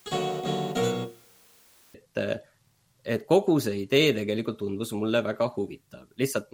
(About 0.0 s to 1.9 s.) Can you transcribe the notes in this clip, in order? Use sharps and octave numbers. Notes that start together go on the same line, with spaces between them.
G#4
D#2 D3 F#3 F#4
D#2 D3 F#3
B1 A#2 F#3 A#4
B4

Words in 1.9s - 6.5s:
et et kogu see idee tegelikult tundus mulle väga huvitav, lihtsalt